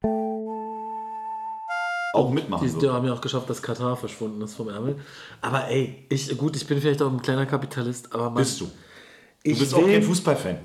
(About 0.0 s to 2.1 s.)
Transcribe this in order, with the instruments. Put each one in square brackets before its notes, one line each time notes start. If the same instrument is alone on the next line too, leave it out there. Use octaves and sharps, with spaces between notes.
[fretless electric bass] A3 [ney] G5
[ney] A5
[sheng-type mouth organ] F5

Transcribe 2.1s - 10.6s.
auch mitmachen Die, die haben ja auch geschafft, dass Katar verschwunden ist vom Ärmel. Aber ey, ich, gut, ich bin vielleicht auch ein kleiner Kapitalist, aber man, Bist du? Du bist auch kein Fußballfan.